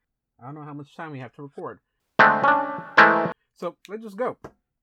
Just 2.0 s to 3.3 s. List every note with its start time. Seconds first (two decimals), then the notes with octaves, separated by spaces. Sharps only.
2.19 D3 G#3 A3 C4
2.44 C#4 D4
2.97 E3 G#3 A3 E4 A#4 C5